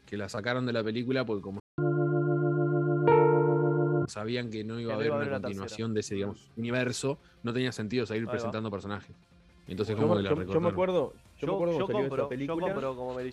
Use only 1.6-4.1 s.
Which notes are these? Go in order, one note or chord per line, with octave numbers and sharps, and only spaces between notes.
D3 F4
A4 A#4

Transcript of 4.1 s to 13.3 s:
sabían que no iba a haber a una continuación de ese digamos universo, no tenía sentido seguir Ahí va. presentando personajes. Entonces Yo, como me- que la yo- yo me acuerdo, yo, me acuerdo yo cuando salió compro, esa película. yo compro como Mary